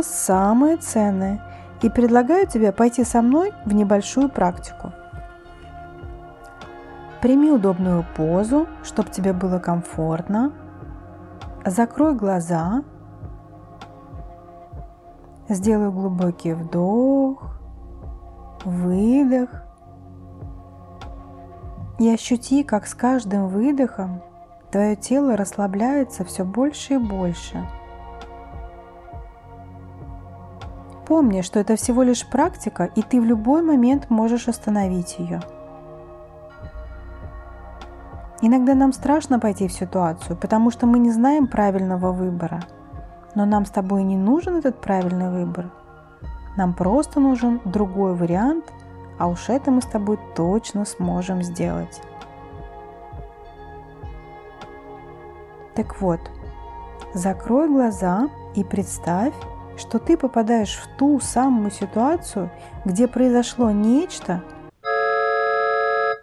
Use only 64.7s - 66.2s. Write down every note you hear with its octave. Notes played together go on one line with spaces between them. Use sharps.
A4 C#5 F5 D#6 E6 G#6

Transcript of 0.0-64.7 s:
самое ценное. И предлагаю тебе пойти со мной в небольшую практику. Прими удобную позу, чтобы тебе было комфортно. Закрой глаза– Сделай глубокий вдох, выдох. И ощути, как с каждым выдохом твое тело расслабляется все больше и больше. Помни, что это всего лишь практика, и ты в любой момент можешь остановить ее. Иногда нам страшно пойти в ситуацию, потому что мы не знаем правильного выбора– но нам с тобой не нужен этот правильный выбор. Нам просто нужен другой вариант, а уж это мы с тобой точно сможем сделать. Так вот, закрой глаза и представь, что ты попадаешь в ту самую ситуацию, где произошло нечто,